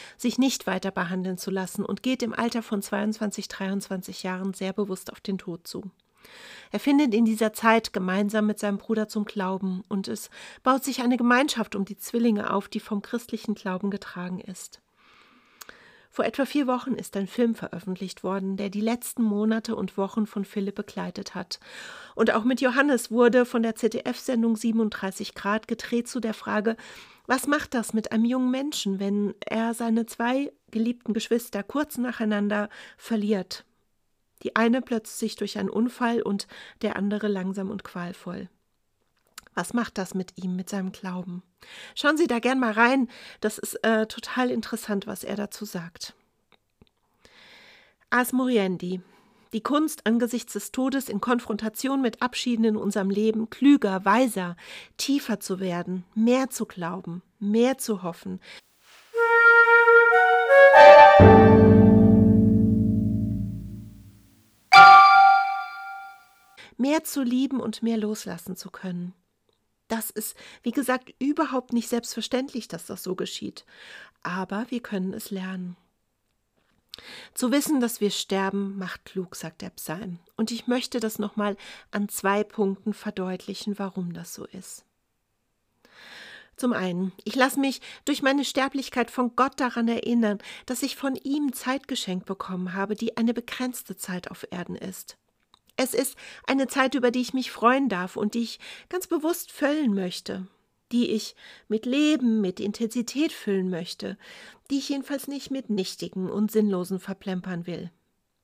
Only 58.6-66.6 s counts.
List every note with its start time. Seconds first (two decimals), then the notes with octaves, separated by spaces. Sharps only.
59.15 A#4
60.11 F#5
60.48 C#5
60.73 D5 D#5 G5 A5
61.20 A1 G2 A3
64.72 F#5 G5 D6 F6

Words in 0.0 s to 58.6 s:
sich nicht weiter behandeln zu lassen und geht im Alter von 22, 23 Jahren sehr bewusst auf den Tod zu. Er findet in dieser Zeit gemeinsam mit seinem Bruder zum Glauben und es baut sich eine Gemeinschaft um die Zwillinge auf, die vom christlichen Glauben getragen ist. Vor etwa vier Wochen ist ein Film veröffentlicht worden, der die letzten Monate und Wochen von Philipp begleitet hat. Und auch mit Johannes wurde von der ZDF-Sendung 37 Grad gedreht zu der Frage, was macht das mit einem jungen Menschen, wenn er seine zwei geliebten Geschwister kurz nacheinander verliert? Die eine plötzlich durch einen Unfall und der andere langsam und qualvoll. Was macht das mit ihm, mit seinem Glauben? Schauen Sie da gern mal rein. Das ist äh, total interessant, was er dazu sagt. Ars Moriendi. Die Kunst, angesichts des Todes in Konfrontation mit Abschieden in unserem Leben klüger, weiser, tiefer zu werden, mehr zu glauben, mehr zu hoffen,